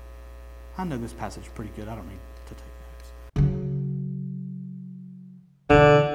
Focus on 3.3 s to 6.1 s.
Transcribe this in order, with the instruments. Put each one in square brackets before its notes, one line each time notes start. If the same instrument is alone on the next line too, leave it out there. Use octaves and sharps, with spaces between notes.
[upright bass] C#3 F#3
[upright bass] B2 E3 [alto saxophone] D3